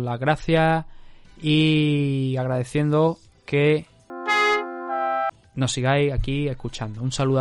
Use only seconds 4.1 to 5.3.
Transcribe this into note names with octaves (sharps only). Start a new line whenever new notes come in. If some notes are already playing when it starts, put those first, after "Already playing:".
Already playing: C4 F4
G#4
E5 G5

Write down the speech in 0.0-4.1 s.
las gracias y agradeciendo que